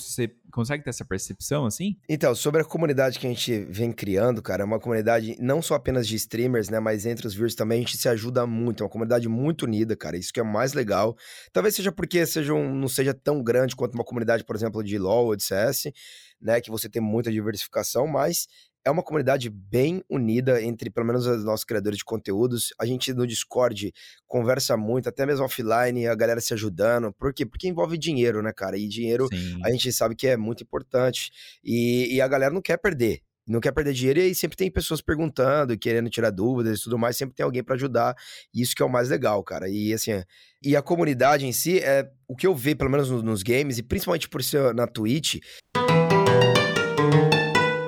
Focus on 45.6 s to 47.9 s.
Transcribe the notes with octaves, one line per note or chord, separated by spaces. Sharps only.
B3
E3
G3
B2
A#5
D5
A#4
D3
D#3
A5
B4